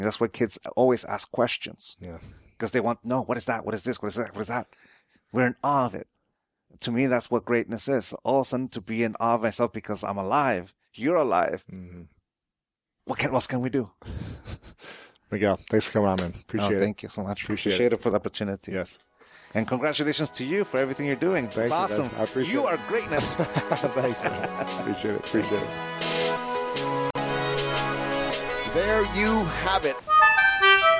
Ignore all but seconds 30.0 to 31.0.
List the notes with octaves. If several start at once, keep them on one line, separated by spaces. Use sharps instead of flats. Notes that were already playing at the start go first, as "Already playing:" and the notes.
D#5
A5
G5
G4
E5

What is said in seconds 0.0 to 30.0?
That's why kids always ask questions Yeah. because they want to know what is that? What is this? What is that? What is that? We're in awe of it. To me, that's what greatness is. All of a sudden to be in awe of myself because I'm alive. You're alive. Mm-hmm. What can, what else can we do? Miguel, thanks for coming on, man. Appreciate oh, it. thank you so much. Appreciate Appreciate, it. it. for the opportunity. Yes. And congratulations to you for everything you're doing. Thank it's you, awesome. man. I appreciate it. you it. are greatness. thanks, man. Appreciate it. Appreciate it. There you have it.